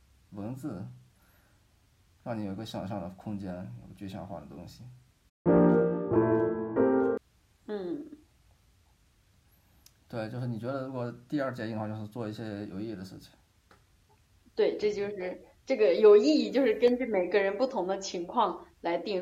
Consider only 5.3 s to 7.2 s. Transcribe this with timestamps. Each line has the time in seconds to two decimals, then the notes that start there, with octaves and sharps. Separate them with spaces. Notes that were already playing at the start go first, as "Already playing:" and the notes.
5.46 F3 A#3 D4 G4 A#4
6.11 A#2 A3 E4
6.76 A3 C4 G4 A#4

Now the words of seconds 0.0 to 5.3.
文字，让你有一个想象的空间，有个具象化的东西。